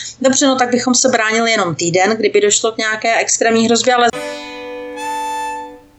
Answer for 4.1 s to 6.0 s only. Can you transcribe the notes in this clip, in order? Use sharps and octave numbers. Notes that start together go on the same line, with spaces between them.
B3 D4
A5